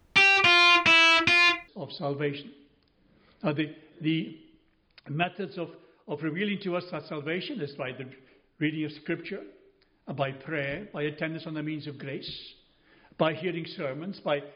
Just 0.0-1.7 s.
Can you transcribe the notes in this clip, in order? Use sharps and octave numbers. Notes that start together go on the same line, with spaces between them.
G4
F4
E4
F4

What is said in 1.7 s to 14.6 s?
of salvation. Now, the, the methods of, of revealing to us that salvation is by the reading of Scripture, by prayer, by attendance on the means of grace, by hearing sermons, by